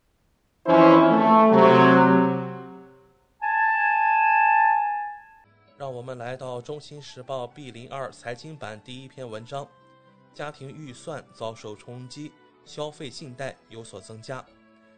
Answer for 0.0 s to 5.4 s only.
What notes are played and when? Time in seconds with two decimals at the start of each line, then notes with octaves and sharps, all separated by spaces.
0.67 F2 E3 C#4 E4 C5
1.11 A3
1.50 C3 F#3
3.42 G#5 A5